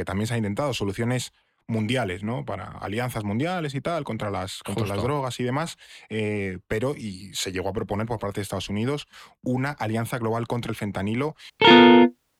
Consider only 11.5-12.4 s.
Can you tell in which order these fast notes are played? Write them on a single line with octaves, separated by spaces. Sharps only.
A4 A#4 F4 B3